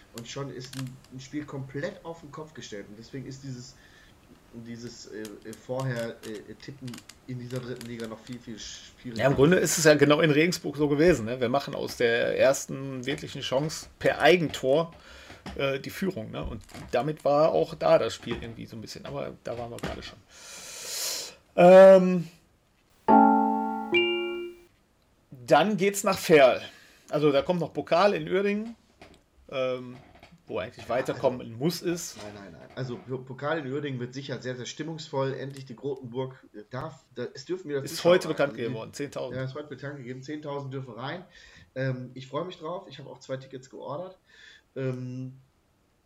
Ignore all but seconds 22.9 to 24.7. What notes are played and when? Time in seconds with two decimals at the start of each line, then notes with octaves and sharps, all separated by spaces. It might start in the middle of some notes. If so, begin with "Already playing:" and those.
23.08 A3 C#4 G5 A5
23.92 F4 D7 F7